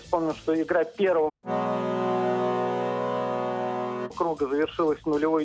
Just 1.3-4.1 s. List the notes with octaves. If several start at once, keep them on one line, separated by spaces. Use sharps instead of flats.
B2 F#3 G#3 B3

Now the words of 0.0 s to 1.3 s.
вспомним, что игра первого